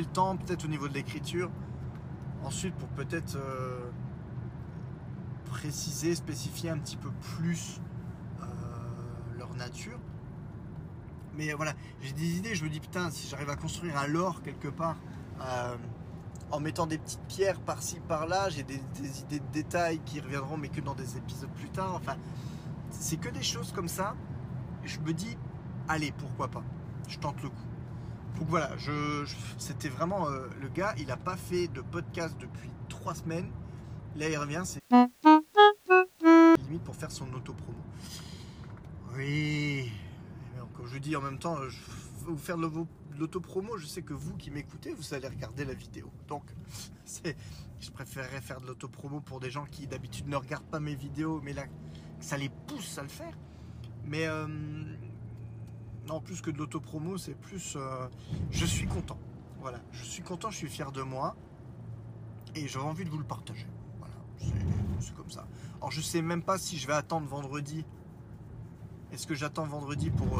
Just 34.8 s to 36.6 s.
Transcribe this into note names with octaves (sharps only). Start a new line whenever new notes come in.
B3
D#4
G#4
F#4
E4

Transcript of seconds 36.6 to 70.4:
limite pour faire son auto-promo. Oui, je dis en même temps, je vais vous faire de l'autopromo, je sais que vous qui m'écoutez, vous allez regarder la vidéo. Donc, je préférerais faire de l'autopromo pour des gens qui d'habitude ne regardent pas mes vidéos, mais là, ça les pousse à le faire. Mais euh, non, plus que de l'autopromo, c'est plus. euh, je suis content. Voilà, je suis content, je suis fier de moi. Et j'aurais envie de vous le partager. Voilà, c'est comme ça. Alors, je sais même pas si je vais attendre vendredi. Est-ce que j'attends vendredi pour,